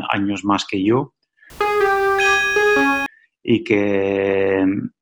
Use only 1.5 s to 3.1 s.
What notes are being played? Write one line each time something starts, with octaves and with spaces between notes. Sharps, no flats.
G#4
G4
G#6 D#7 G7
G#4
C#4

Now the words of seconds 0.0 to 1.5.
años más que yo